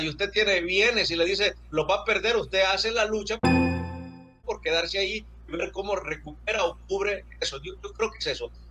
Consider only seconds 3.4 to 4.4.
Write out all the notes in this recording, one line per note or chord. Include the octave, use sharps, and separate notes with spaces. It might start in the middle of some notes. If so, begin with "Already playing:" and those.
F2 B2 C4 A5 D#7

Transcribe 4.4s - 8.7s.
por quedarse ahí y ver cómo recupera o cubre eso. Yo, creo que es eso.